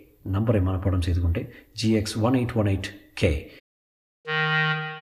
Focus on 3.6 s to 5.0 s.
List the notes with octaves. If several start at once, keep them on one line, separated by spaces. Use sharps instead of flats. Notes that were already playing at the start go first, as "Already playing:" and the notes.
D#3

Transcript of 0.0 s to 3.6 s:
நம்பரை மனப்பாடம் செய்து கொண்டே GX one eight one eight K